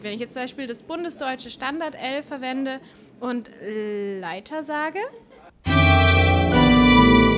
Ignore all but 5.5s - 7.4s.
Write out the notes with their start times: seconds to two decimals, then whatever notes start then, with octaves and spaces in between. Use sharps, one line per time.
5.66 F2 D3 D#3 C#4 E5 G5 D6
6.10 A#1
6.52 A1 D3 D#3 B3 D5 B5 D6 F#6
6.92 A2 D#3 G3